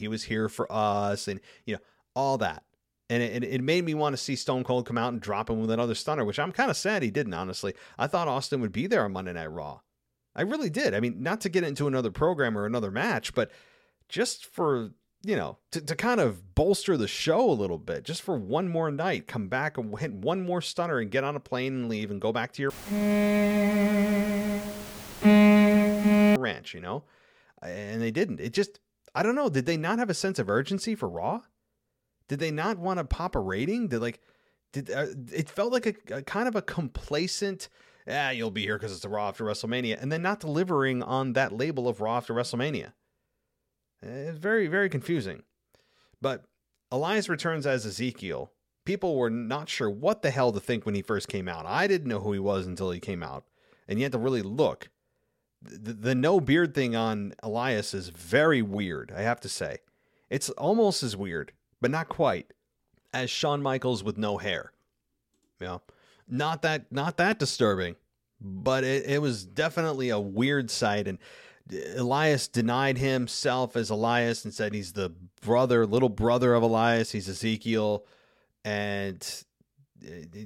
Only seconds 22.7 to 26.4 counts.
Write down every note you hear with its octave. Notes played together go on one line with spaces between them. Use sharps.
G#3
G#3
G#3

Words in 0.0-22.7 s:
he was here for us, and you know all that. And it, it made me want to see Stone Cold come out and drop him with another stunner, which I'm kind of sad he didn't. Honestly, I thought Austin would be there on Monday Night Raw. I really did. I mean, not to get into another program or another match, but just for you know, to, to kind of bolster the show a little bit, just for one more night, come back and hit one more stunner and get on a plane and leave and go back to your